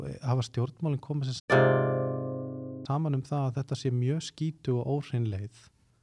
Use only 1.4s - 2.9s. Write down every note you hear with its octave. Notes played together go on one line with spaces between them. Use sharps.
G#2 C3 F4 D5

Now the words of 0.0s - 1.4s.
hafa stjórnmálinn komið sér